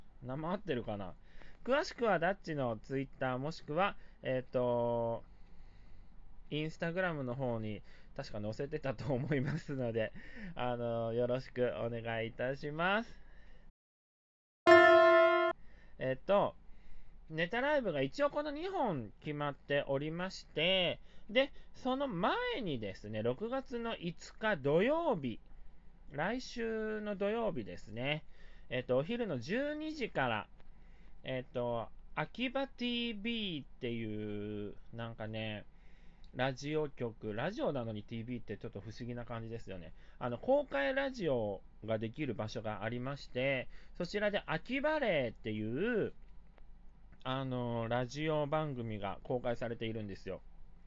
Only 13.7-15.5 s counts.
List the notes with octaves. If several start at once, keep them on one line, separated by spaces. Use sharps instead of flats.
F4 E5 A6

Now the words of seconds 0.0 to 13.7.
名前合ってるかな？詳しくはダッチのツイッターもしくは、えっ、ー、と、インスタグラムの方に確か載せてたと思いますので、あの、よろしくお願いいたします。